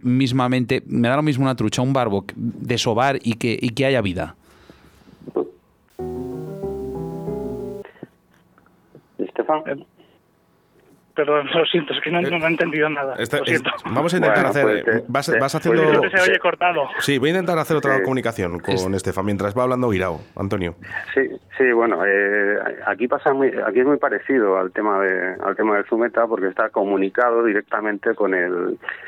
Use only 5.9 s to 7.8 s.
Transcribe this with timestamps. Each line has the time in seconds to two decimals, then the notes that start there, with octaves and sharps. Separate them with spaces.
5.99 E2 F#4
6.15 C3
6.31 D#3
6.47 G3
6.63 C#2 G4
6.79 C3
6.95 E3
7.11 G3
7.27 C2 G#4
7.43 B2
7.59 G3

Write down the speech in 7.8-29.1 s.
Estefan Perdón, lo siento, es que no, no he entendido nada. Lo siento. es- vamos a intentar Bueno, hacer. pues, eh, vas, eh, vas pues haciendo. Creo que se oye cortado. Sí, voy a intentar hacer otra comunicación con Es- Estefan mientras va hablando Guirao, Antonio. Sí, sí, bueno, eh, aquí pasa muy, aquí es muy parecido al tema de, al tema del Zumeta porque está comunicado directamente con el,